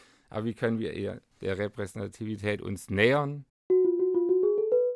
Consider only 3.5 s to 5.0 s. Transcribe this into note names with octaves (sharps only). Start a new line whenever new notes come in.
F#4
F4
F#4
F4
F#4
G#4
A4
B4